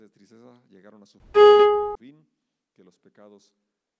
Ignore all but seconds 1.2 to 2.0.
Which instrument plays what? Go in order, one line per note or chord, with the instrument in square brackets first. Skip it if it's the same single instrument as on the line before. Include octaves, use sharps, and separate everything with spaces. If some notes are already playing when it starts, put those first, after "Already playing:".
[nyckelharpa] G#4